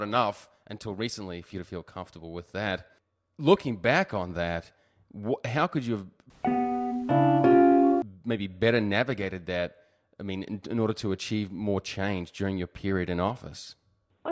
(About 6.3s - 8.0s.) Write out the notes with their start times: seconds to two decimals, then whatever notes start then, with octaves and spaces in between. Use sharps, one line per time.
6.45 B3 G4 F#5
7.09 C#3 D4 E4
7.44 C#4 F4 G4